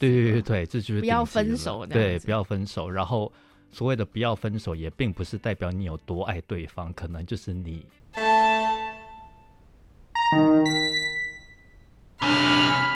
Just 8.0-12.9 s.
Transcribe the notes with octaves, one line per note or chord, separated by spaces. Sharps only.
A3 A5
A#5
D#3
B6
C3 C#4 D4 B5 F6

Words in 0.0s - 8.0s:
对对对对，这就是不要分手。对，不要分手。然后所谓的不要分手，也并不是代表你有多爱对方，可能就是你